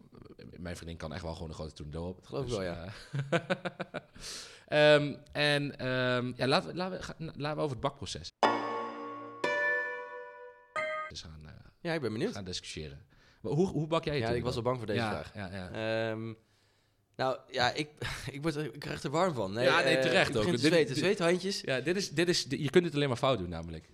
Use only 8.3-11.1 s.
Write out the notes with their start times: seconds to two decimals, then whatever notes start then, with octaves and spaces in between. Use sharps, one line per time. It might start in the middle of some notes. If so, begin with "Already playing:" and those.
8.43 A#2 D4 A#4 C#5 A5 B5 C#6
9.44 B4 D5
10.76 D#5 G6 B6 C7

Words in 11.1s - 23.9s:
eens gaan, eh, Ja, ik ben benieuwd. gaan discussiëren. Maar hoe, hoe bak jij het? Ja, ik was al bang voor deze ja, vraag. Ja, ja. Ehm, nou, ja, ik, ik, word, ik krijg er warm van. Nee, Ja, nee, eh, terecht ook. te dit- Zweethandjes. Ja, dit is, dit is, je kunt het alleen maar fout doen namelijk.